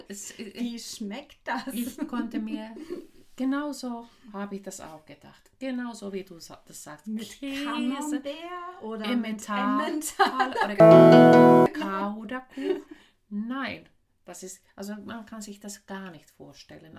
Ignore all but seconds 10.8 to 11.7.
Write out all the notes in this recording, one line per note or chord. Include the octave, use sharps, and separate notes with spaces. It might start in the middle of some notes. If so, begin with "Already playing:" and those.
Already playing: E3 A3 E5
B2
B3
B3